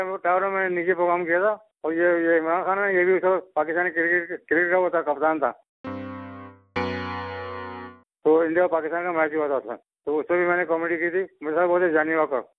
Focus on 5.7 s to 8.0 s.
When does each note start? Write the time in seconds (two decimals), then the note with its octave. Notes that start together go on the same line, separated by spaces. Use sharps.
5.84 G2 C4
6.76 F#2 B3 B4 G#5 C#7 D7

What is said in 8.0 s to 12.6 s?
تو انڈیا اور پاکستان کا میچ ہوا تھا اس میں۔ تو اس سے بھی میں نے کامیڈی کی تھی۔ میرے ساتھ بولتے جانی واکر